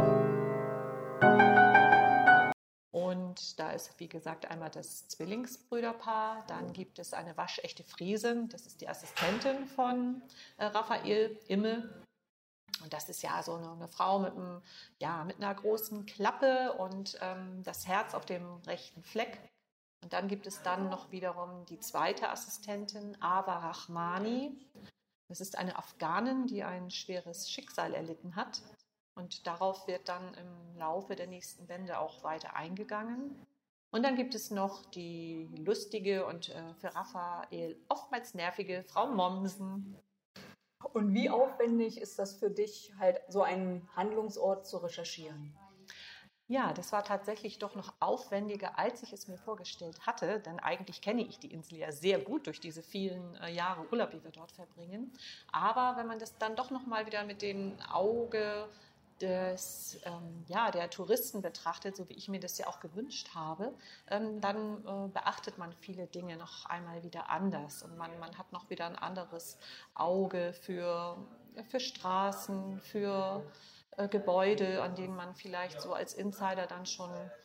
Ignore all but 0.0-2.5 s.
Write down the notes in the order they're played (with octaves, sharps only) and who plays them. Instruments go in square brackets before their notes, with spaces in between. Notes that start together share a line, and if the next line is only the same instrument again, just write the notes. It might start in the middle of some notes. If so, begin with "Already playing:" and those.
Already playing: [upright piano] C3 D#3 G#3 E5
B2 G#3 F#5 F#6
G5 G6
F#5 F#6
G5 G6
G5 G6
F#5 F#6